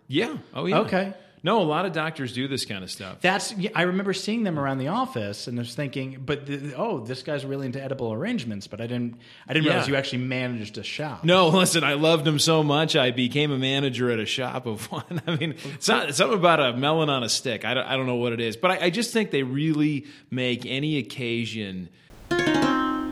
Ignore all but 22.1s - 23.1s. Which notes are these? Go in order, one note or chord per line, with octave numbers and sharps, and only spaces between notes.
F4
C#5
D#4
C#4
C4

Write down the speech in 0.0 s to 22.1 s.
yeah. Oh yeah. Okay. No, a lot of doctors do this kind of stuff. That's yeah, I remember seeing them around the office and I was thinking, but the, oh, this guy's really into edible arrangements. But I didn't I didn't Yeah. realize you actually managed a shop. No, listen, I loved him so much. I became a manager at a shop of one. I mean, it's not something about a melon on a stick. I don't, I don't know what it is, but I, I just think they really make any occasion